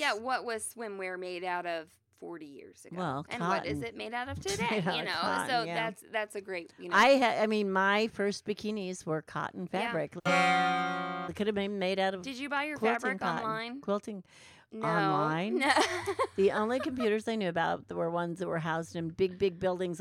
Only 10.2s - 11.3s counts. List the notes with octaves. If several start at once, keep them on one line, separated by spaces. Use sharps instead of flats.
F3 F#3 C#4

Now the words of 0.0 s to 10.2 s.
Yeah, what was swimwear made out of? 40 years ago. Well, and what is it made out of today? out you know, cotton, so yeah. that's that's a great. You know, I ha- I mean, my first bikinis were cotton fabric Yeah.